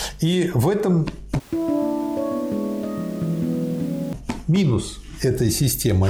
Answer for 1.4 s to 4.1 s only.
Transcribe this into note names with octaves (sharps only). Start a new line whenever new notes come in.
E4
D4
A#3
C#5
B3
G#3
D#5
F3
E3
B3
F#3
C#4